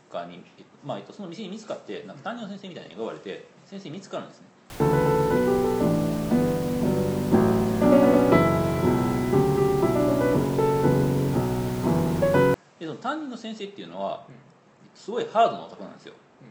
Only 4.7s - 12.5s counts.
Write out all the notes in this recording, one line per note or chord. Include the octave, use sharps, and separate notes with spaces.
D2 C#3 E3 A4
B4
A4
B1 B2 F#3 B4
G4
A4
A1 A2 E3 D4
G1 G2 E3 B3
G1 G2 F#3
A1 A2 F#3
B1 B2 F#3 D4
C#4
B3
C#4
F#1 F#2 E3 E4
C#2 B2 F#3
D2 C#3 F#3 G4
G4
B1 B2 F#3 E4
D4
C#4
B4
F#1 F#2 C#3 B4
A4
F#1 E2 C#3 F#3 B4
B1 B2 F#3
G1 F#2 E3
C#5
C#3 F#3 B4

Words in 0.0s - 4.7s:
に、えっとまあえっと、その店に見つかってなんか担任の先生みたいに呼ばれて先生に見つかるんですね。